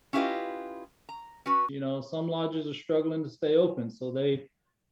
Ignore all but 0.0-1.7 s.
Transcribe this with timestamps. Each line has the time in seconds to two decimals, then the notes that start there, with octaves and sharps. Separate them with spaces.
0.13 C#4 E4 F4 G4 B4 D#5
1.09 A#5
1.46 C#4 F#4 B4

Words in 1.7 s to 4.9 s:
You know, some lodges are struggling to stay open, so they